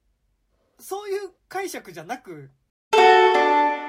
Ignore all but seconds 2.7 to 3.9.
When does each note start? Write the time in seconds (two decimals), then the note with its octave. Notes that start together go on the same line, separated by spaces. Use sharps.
2.93 F#4 A4
3.34 D4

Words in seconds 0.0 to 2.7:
う。そういう解釈じゃなく、